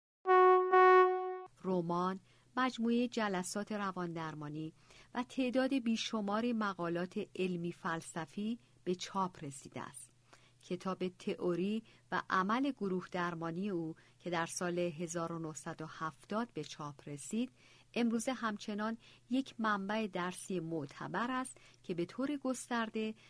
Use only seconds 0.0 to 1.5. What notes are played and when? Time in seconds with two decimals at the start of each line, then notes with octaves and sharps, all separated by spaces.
0.28 F#4
0.72 F#4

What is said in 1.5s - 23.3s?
رمان، مجموعه جلسات رواندرمانی و تعداد بیشمار مقالات علمی فلسفی به چاپ رسیده است. کتاب تئوری و عمل گروه درمانی او که در سال 1970 به چاپ رسید امروزه همچنان یک منبع درسی معتبر است که به طور گسترده